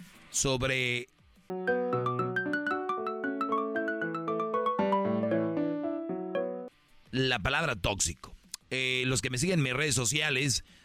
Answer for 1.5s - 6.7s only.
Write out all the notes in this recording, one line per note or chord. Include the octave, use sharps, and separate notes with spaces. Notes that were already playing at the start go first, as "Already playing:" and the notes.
Already playing: F#3
B3 G6
B2 E6
D6
F#3 E6
G6
D4
F#6
F#6
F#4 E6
D6
A3
E6
C#4 F#6
E6
A3 C#6
D6
E4 G6
F#6
E3 F#6
E6
A3 D6
D6
B4 C#6
C#6
G3 A5
B5
A2
D5
E3 C#5
D4
E4
F#3
B3 C#5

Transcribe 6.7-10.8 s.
la palabra tóxico. Eh, los que me siguen en mis redes sociales,